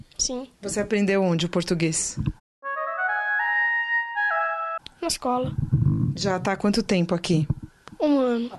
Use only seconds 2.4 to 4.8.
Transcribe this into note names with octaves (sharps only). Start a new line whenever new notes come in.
C#5
D#5
E5
F#5
G#5
A#5
G#5
E5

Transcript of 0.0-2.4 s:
Sim. Você aprendeu onde o português?